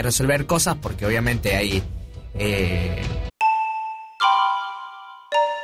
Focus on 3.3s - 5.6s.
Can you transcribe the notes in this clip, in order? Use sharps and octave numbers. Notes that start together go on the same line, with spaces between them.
A5
G5 B5 C6 D6 F6
D5 A#5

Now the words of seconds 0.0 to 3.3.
resolver cosas porque obviamente hay eh,